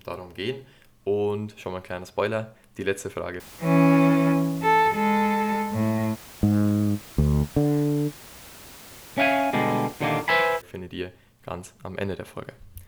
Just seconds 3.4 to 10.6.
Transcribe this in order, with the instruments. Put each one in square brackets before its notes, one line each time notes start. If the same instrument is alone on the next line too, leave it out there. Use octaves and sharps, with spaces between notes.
[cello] E3 C#4
A4
G#3 A4
A2
[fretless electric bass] G#2
D2
D3
[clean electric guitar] C#4 E5 F5 G5 G#5
B2 D3 G3 G#3
D#2 A#2 D3 D#3 G3 A#3
B4 C5 E5 G#5 B5